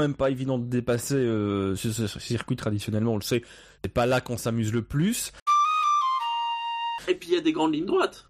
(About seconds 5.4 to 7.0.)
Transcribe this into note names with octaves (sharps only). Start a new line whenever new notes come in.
D6
D#6
D6
C6
A#5